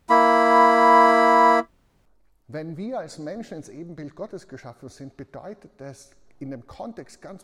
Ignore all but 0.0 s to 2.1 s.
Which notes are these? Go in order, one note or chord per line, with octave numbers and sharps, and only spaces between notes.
A#3 E4 B5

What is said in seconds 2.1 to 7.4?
wenn wir als Menschen ins Ebenbild Gottes geschaffen sind, bedeutet das in dem Kontext ganz